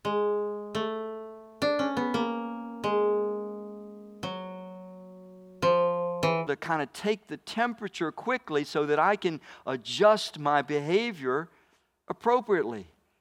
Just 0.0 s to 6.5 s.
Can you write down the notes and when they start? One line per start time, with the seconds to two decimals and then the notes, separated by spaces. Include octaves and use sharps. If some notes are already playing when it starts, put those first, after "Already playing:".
0.05 G#3
0.75 A3
1.62 D4
1.79 C#4
1.97 B3
2.14 A#3
2.84 G#3
4.23 F#3
5.62 F3
6.23 E3